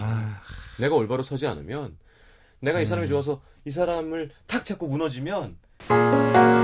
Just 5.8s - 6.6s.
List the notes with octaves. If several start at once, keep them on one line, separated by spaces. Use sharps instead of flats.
A#2 G#4
C#4
A#3 F#4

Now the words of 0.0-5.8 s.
아, 내가 올바로 서지 않으면 내가 이 사람이 음. 좋아서 이 사람을 탁 잡고 무너지면